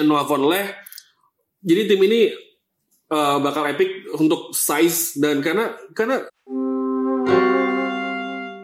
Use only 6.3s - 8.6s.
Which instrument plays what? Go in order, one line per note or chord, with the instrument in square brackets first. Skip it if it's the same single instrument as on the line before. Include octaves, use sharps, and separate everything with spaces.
[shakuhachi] C4 [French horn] G4
[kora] G3 F#4 A#4 [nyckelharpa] F5